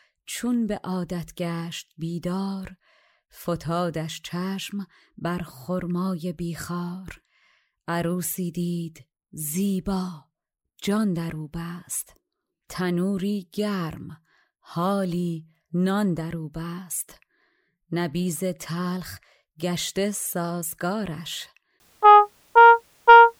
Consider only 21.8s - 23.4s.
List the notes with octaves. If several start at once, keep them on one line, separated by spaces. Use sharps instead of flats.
G#4
A#4
A#4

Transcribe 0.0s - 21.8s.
چون به عادت گشت بیدار فتادش چشم بر خرمای بیخار. عروسی دید زیبا جان در او بست. تنوری گرم حالی نان در او بست. نبیز تلخ گشته سازگارش.